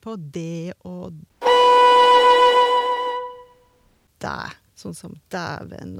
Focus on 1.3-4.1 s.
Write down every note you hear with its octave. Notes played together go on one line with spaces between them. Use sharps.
B4 B5